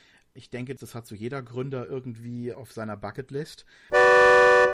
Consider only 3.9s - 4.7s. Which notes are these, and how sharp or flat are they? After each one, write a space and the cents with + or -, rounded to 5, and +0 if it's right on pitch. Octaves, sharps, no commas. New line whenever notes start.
F#4 +30 B4 +0 D5 +0